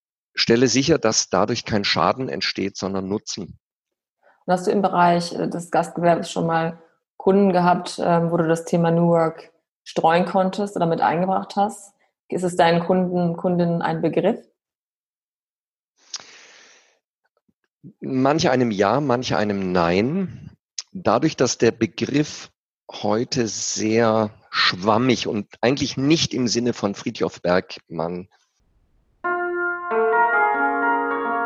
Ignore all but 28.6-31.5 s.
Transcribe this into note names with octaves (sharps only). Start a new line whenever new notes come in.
F4
A3
A#4
G#4
C#4
A#4
C#5
A#3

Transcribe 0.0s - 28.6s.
stelle sicher, dass dadurch kein Schaden entsteht, sondern Nutzen. Und hast du im Bereich äh, des Gastgewerbes schon mal Kunden gehabt, ähm, wo du das Thema New Work streuen konntest oder mit eingebracht hast? Ist es deinen Kunden, Kundinnen ein Begriff? Manche einem Ja, manche einem Nein. Dadurch, dass der Begriff heute sehr schwammig und eigentlich nicht im Sinne von Friedhof Bergmann